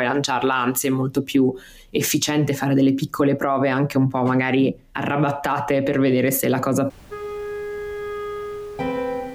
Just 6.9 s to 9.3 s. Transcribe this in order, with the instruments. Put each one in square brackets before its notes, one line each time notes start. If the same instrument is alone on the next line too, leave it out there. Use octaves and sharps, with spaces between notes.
[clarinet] G#4
[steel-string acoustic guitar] C4 B4 G5